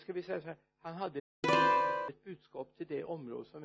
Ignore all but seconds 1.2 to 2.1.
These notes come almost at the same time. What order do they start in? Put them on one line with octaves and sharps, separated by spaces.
B4 D5 C5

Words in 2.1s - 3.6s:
ett budskap till det område som